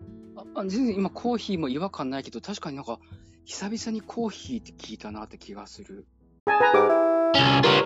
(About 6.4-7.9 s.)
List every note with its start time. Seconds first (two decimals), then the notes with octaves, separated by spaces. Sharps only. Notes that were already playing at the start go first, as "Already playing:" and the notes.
6.47 G#4 G#5 A5
6.60 B4 G#5 A#5
6.74 G#2 G4 D6
6.89 E4
7.35 C2 C#4
7.64 G2 F4 A#4 C#5